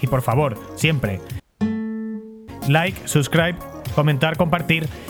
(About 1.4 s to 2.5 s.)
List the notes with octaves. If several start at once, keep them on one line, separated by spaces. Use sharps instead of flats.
A3